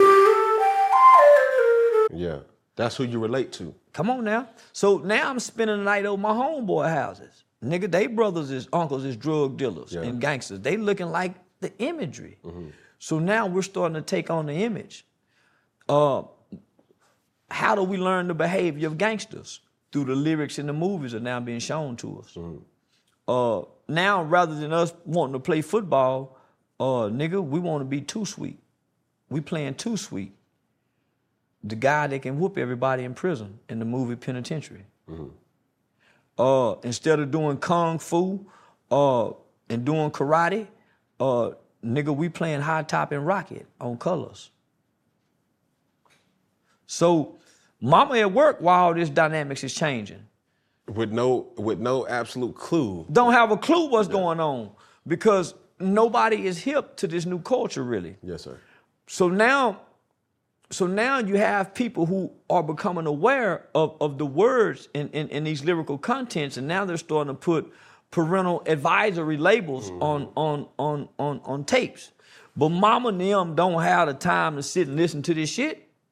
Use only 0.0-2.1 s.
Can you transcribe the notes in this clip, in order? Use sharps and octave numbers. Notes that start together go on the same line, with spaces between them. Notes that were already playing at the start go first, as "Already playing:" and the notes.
Already playing: G4
A4
G5
C6
F5
D5
C5
C5
A#4
A4